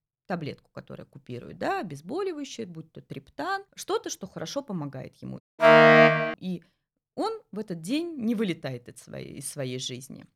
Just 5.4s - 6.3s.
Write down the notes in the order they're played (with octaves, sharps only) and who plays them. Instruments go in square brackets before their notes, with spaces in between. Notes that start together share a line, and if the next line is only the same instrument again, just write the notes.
[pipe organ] D#3 A#3 [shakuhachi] E5